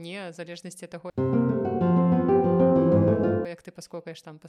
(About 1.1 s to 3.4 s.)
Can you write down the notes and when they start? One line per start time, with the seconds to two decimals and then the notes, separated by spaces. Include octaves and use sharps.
1.18 C3
1.33 A#3
1.49 A3
1.65 F#4
1.81 F3
1.96 C4
2.12 B3
2.28 G4
2.44 F3
2.59 C4
2.76 E3
2.92 G#2
3.07 A3
3.23 F4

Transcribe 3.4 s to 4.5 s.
як ты паскокаеш там па